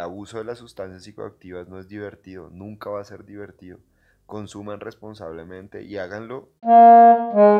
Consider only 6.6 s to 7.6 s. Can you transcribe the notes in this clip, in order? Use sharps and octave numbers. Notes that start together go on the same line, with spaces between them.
A#3
G#3